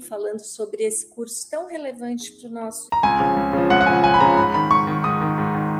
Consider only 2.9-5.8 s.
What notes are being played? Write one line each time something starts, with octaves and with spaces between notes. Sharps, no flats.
A#5
C#2 G#5
C#3 F3
C#2
C#3 F3
C#2 F#5
F#5
C#3 F3 G#5
C#2 G#5
B5
C#3 F3 A#5
G#2 B5
D#3 B5
G#2 C#6
D#3
G#2 D#6
D#3
G#2
D#3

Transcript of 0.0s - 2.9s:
falando sobre esse curso tão relevante para o nosso